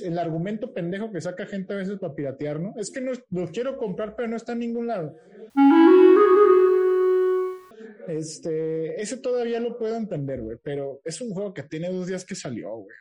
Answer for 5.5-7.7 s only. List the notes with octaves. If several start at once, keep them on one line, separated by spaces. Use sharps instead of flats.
C#4
E4
F#4
G#4
F#4
G#4
F#4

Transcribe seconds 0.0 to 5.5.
El argumento pendejo que saca gente a veces para piratear, ¿no? Es que no, los quiero comprar, pero no está en ningún lado.